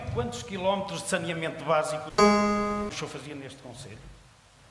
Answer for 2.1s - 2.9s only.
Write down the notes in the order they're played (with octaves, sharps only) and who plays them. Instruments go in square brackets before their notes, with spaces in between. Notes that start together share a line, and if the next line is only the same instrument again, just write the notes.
[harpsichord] G#3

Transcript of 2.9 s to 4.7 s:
o senhor fazia neste Conselho?